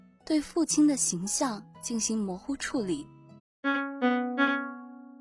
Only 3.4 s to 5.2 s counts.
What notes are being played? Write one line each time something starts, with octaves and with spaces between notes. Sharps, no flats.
C#4
B3
C#4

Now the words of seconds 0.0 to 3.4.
对父亲的形象进行模糊处理，